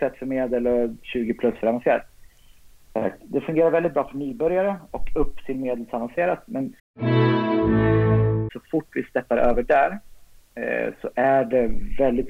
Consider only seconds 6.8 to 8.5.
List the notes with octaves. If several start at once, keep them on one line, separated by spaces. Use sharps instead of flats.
B2 A3 E4
A1 A2 E3 A3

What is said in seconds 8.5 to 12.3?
så fort vi steppar över där eh, så är det väldigt